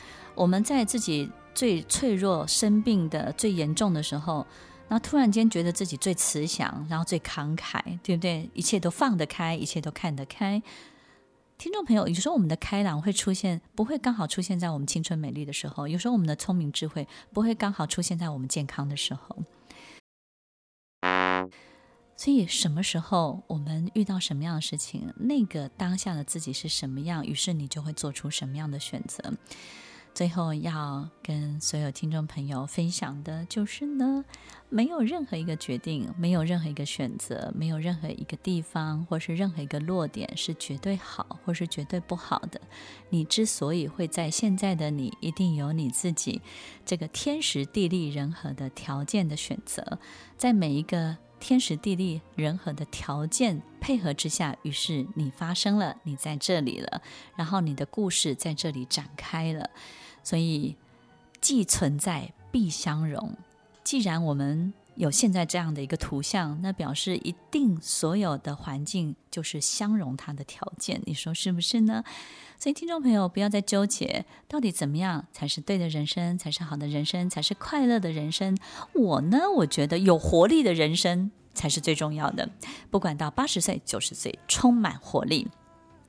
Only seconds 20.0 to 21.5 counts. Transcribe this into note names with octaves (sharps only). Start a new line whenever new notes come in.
F#2